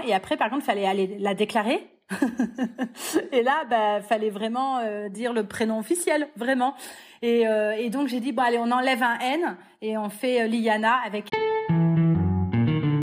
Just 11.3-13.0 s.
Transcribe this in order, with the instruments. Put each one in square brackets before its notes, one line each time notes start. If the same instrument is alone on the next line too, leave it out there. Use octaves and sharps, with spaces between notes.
[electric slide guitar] A4
E3
E3
F#2
A#2
D#3
D3